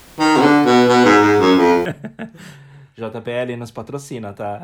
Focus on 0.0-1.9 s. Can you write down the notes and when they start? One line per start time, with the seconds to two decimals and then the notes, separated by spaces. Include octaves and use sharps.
0.19 D#3
0.36 B2
0.42 D3
0.65 B2
0.88 B2
1.05 G#2
1.22 G#2
1.40 F#2
1.57 F2